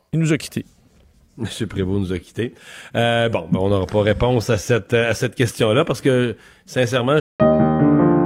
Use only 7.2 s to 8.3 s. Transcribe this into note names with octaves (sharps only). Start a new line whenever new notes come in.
D#2 D#5
D#2
D3
F3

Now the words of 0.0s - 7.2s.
Il nous a quittés. M. Prévost nous a quittés. Euh, bon, ben, on n'aura pas réponse à cette, à cette question-là parce que, sincèrement,